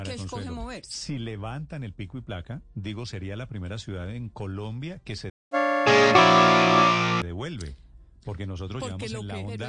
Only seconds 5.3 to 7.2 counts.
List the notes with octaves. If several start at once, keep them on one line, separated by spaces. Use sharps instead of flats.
D4 C#5 F5
A#2 G#3 G#4
A#2 F3 E4 F#4 D6